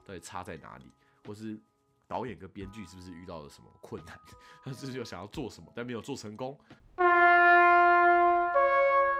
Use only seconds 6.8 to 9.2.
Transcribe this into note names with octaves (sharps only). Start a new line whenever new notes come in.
F4
C#5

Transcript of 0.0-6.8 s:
到底差在哪里？或是导演跟编剧是不是遇到了什么困难？他是有想要做什么但没有做成功？